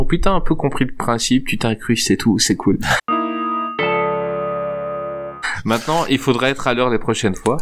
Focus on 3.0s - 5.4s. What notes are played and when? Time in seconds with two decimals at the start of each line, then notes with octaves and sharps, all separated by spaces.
3.08 A#3 D#4 E4 D#6
3.79 C#2 F3 A4 D5 A5 B6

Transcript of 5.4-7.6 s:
Maintenant, il faudrait être à l'heure les prochaines fois.